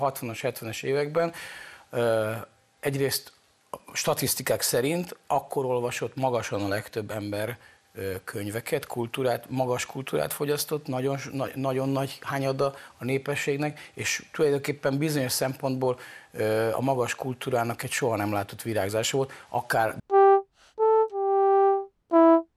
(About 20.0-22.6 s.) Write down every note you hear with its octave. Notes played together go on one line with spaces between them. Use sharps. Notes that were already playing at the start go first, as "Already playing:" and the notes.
G4
A4
G4
E4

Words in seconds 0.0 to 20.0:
a 60-as, 70-es években ö, egyrészt statisztikák szerint akkor olvasott magasan a legtöbb ember könyveket, kultúrát, magas kultúrát fogyasztott, nagyon, na, nagyon nagy hányada a népességnek, és tulajdonképpen bizonyos szempontból a magas kultúrának egy soha nem látott virágzása volt, akár,